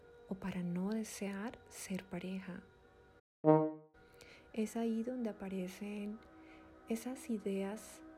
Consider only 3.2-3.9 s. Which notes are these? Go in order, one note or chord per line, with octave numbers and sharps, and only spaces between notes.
D#3